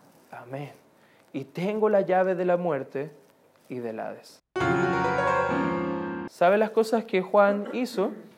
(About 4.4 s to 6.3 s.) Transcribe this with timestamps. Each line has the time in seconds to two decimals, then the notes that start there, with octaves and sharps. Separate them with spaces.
4.56 F#4
4.60 F2 C#3 F#3 F4
4.83 F#4
4.93 A#4
5.04 B4
5.18 C#5
5.27 C5
5.49 G#2 F3 A#3 C#4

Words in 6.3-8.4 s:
¿Sabe las cosas que Juan hizo?